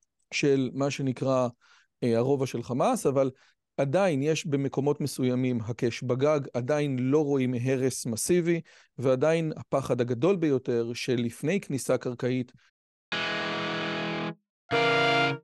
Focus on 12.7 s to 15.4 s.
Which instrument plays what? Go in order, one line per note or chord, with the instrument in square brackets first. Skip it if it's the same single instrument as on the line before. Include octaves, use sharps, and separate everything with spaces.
[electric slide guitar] E3 G#3
[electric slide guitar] C#3 D5 [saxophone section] E3 A#4 [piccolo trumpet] F5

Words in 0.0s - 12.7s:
של מה שנקרא אה, הרובע של חמאס, אבל עדיין יש במקומות מסוימים הקש בגג, עדיין לא רואים הרס מסיבי, ועדיין הפחד הגדול ביותר שלפני כניסה קרקעית